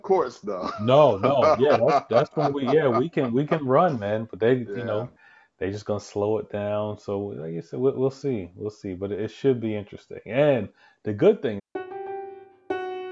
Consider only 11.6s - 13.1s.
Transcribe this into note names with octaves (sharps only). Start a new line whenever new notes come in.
F#4
G4
G4
F#4